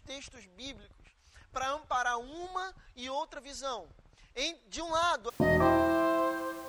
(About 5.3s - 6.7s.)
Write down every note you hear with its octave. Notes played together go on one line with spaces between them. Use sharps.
E1 D#5
E4 C5 E5 G5 D6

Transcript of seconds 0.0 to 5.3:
textos bíblicos para amparar uma e outra visão. Em, de um lado,